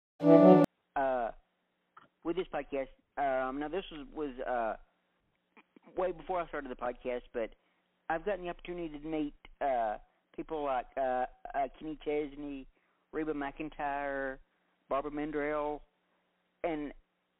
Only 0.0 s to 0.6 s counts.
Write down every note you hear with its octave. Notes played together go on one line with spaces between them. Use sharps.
E3 D4
F#3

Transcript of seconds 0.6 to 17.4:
uh, with this podcast, um, now this was was uh, way before I started the podcast, but I've gotten the opportunity to meet uh, people like uh, uh, Kenny Chesney, Reba McEntire, Barbara Mandrell, and